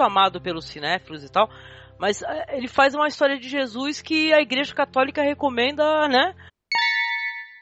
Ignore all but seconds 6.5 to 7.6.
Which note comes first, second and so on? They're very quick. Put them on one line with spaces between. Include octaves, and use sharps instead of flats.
C#7 A#5 A6 B6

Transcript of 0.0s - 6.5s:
amado pelos cinéfilos e tal, Mas é, ele faz uma história de Jesus que a Igreja Católica recomenda, né?